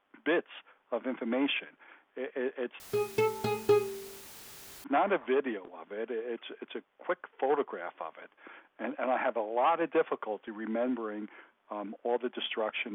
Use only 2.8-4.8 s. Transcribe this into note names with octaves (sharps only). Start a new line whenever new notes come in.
G#4
A4
G#4
G#4